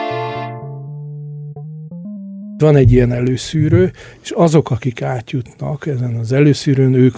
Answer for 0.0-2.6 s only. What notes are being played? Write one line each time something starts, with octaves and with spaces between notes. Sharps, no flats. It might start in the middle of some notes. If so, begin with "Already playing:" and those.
Already playing: A3 D4 F4
B2
B2
C#3
D3
D3
D#3
F3
G#3
G3
G#3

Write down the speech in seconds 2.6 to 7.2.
van egy ilyen előszűrő, és azok, akik átjutnak ezen az előszűrőn, ők